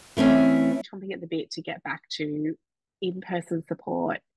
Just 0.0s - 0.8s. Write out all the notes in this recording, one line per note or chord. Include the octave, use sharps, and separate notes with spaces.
E3 A3 C4 C#4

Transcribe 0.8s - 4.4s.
chomping at the bit to get back to in person support.